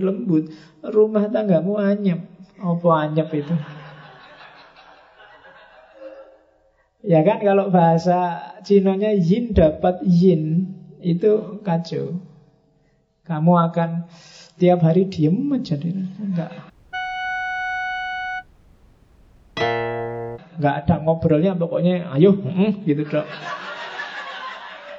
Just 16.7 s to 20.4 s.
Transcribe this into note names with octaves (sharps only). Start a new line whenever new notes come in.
F#5 F#6
A#2 E5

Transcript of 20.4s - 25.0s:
enggak ada ngobrolnya pokoknya ayo mm, gitu dok.